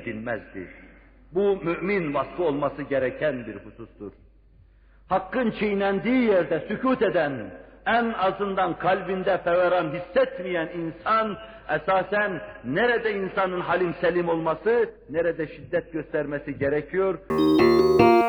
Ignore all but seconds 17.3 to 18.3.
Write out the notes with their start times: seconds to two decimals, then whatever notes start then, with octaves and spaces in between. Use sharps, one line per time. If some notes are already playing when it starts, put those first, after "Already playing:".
Already playing: D#2
17.38 D#4
17.59 D#2 F4
17.79 F#4
17.99 A#3 F4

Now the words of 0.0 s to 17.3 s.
dinmezdi. Bu mümin vasfı olması gereken bir husustur. Hakkın çiğnendiği yerde sükut eden, en azından kalbinde feveran hissetmeyen insan esasen nerede insanın halim selim olması, nerede şiddet göstermesi gerekiyor,